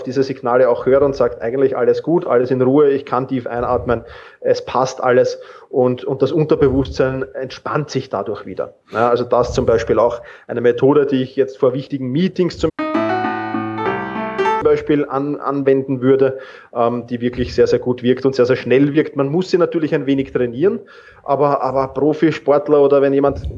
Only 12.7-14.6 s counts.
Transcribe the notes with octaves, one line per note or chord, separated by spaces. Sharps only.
D#4
A2 E4
F#4
A2
A2
A4
C2 G4
A3
G4
A4